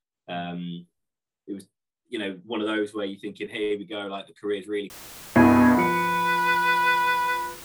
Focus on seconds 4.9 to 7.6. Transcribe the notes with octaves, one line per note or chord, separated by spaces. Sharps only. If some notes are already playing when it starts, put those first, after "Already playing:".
C2 G2 B2 G#5
F3 B4 C#7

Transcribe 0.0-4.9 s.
Um, it was you know one of those where you're thinking, here we go, like the career's really